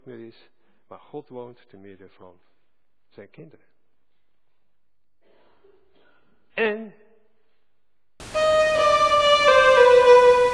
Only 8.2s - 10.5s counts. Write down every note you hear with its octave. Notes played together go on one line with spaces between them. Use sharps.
D#5
D5
D5
C5
B4
B4